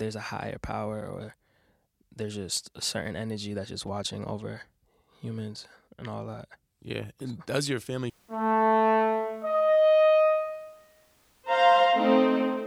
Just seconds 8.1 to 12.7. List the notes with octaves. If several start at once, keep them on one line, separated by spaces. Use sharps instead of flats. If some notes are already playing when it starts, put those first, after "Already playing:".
A3
D#5
C5 F5 A#5 C6
A3 C4 D#4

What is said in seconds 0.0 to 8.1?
there's a higher power or there's just a certain energy that's just watching over humans and all that. Yeah, and does your family